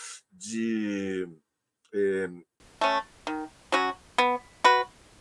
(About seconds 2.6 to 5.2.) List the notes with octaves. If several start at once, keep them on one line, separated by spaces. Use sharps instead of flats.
A3 C#4
D#3
F#3 C#4 F#4
B3
F#4 B4